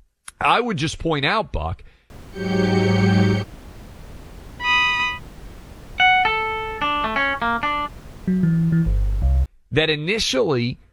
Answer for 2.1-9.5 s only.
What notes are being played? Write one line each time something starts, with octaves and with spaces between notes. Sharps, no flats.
G#2 F#3 G4 G6 C#7
B5 D#6
F#5
A4
D4
A3
C#4
A#3
D4
F#3
E3
E3
G1
C2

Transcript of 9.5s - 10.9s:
that initially